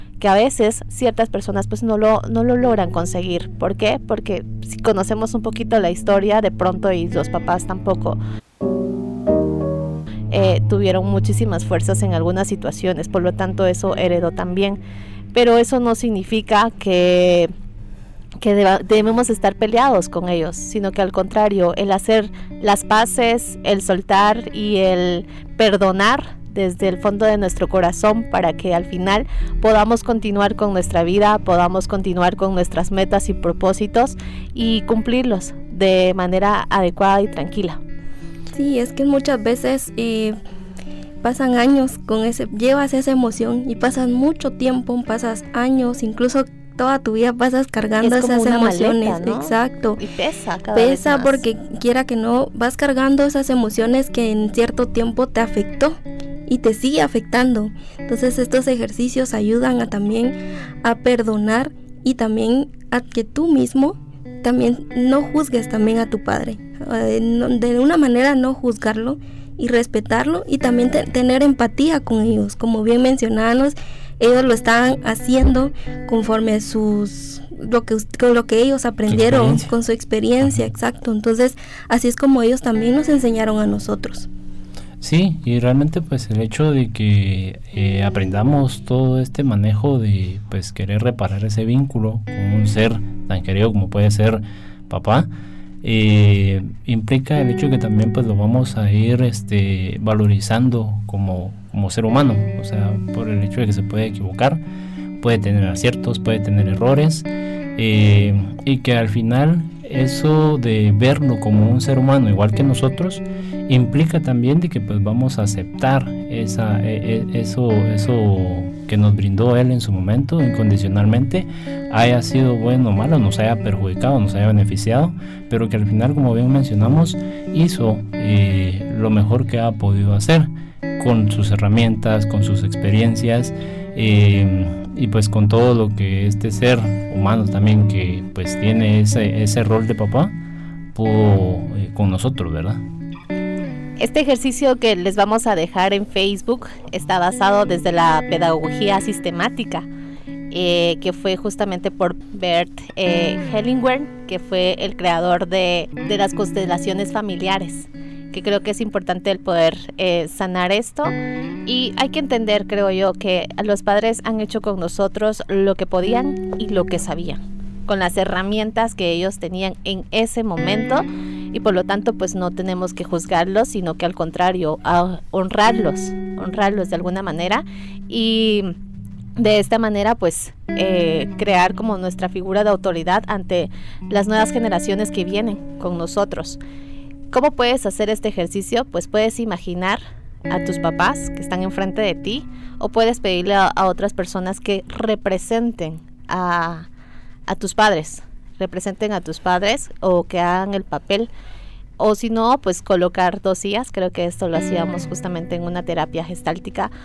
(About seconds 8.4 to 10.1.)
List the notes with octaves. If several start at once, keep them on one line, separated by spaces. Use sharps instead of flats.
B1 B2 G3 C#5
D#2 D#3 G3 D#5
C#5